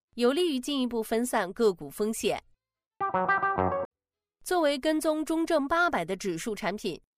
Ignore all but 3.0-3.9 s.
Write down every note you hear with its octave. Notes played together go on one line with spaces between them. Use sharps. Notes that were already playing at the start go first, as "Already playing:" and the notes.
G4
F#3
G4
G4
F#2
C#5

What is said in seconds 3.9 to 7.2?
作为跟踪中证八百的指数产品，